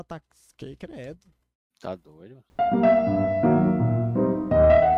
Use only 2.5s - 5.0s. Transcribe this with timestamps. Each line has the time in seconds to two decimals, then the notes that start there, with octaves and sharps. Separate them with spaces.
2.59 F5
2.71 G3 A#3
2.83 E5
3.07 G2
3.43 D#3 F#3 A#3
3.79 A#2
4.15 G3 C4 D#4
4.51 D#2 D#5
4.63 D#5
4.70 E5
4.82 F#5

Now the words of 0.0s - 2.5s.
tá. Que credo. Tá doido?